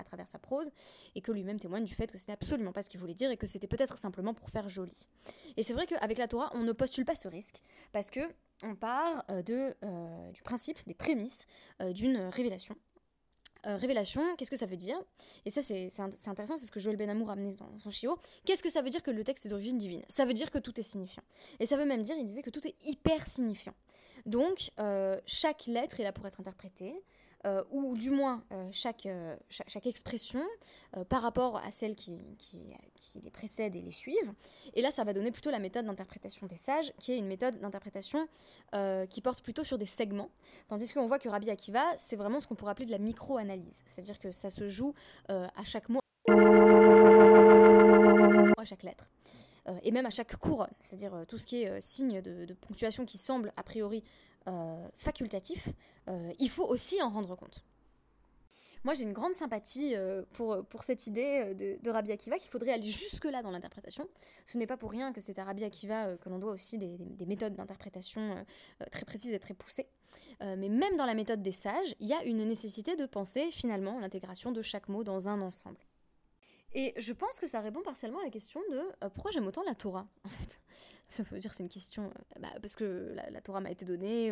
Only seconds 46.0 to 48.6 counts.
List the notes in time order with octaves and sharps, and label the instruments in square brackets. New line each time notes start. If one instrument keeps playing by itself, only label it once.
[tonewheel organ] G#3 F4 [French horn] A4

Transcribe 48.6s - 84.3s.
à chaque lettre. et même à chaque couronne. C'est-à-dire tout ce qui est signe de, ponctuation qui semble a priori facultatif, il faut aussi en rendre compte. Moi, j'ai une grande sympathie euh, pour, pour cette idée euh, de, Rabbi Akiva qu'il faudrait aller jusque-là dans l'interprétation. Ce n'est pas pour rien que c'est à Rabbi Akiva euh, que l'on doit aussi des, des méthodes d'interprétation très précises et très poussées. mais même dans la méthode des sages, il y a une nécessité de penser finalement l'intégration de chaque mot dans un ensemble. Et je pense que ça répond partiellement à la question de pourquoi j'aime autant la Torah, en fait? Ça veut dire c'est une question, euh, bah, parce que la, Torah m'a été donnée